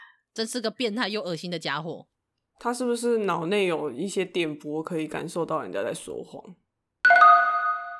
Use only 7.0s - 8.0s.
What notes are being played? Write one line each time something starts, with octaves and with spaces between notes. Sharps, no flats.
F#6
F5
F#6
D#6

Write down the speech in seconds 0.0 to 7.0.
真是个变态又恶心的家伙。他是不是脑内有一些电波，可以感受到人家在说谎？